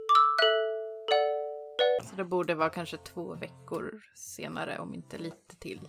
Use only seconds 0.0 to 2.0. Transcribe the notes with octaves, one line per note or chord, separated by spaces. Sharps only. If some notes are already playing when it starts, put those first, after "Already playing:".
Already playing: A4
D6
E6
A4 E5 F#6
A4 D5 F#5
B4 D5 F#5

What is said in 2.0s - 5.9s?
Så det borde vara kanske två veckor senare, om inte lite till.